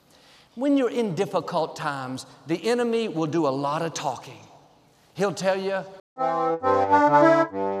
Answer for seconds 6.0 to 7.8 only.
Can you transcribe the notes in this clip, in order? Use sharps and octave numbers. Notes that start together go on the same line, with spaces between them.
E3 C4
G2 C4
D4
D3 D4
E4
G2